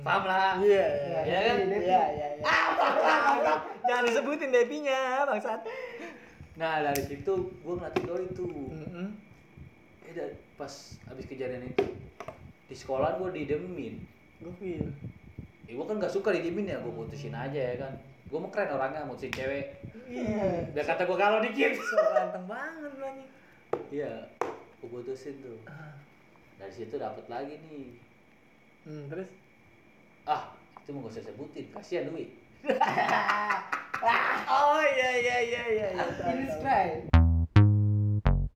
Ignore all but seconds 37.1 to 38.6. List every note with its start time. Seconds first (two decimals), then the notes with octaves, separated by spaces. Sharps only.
37.13 E2
37.56 G#2
38.26 F#1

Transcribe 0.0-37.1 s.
paham lah Iya, iya, Iya iya. kan? Iya, iya, iya. Jangan disebutin Depinya, bangsat. nah dari situ gua ngeliatin doi tuh Hmm. Pas habis kejadian itu di sekolah gua didemin Gokil. Ya gue kan gak suka didiemin ya, gue putusin aja ya kan Gue mau keren orangnya, mutusin cewek Iya. Biar kata gue kalau dikit So ganteng banget lu anjing. Iya, gue putusin tuh Ah. Dari situ dapet lagi nih Hmm, terus Ah, itu mau gak usah sebutin, kasihan duit Oh iya iya iya iya iya. Indris Sky.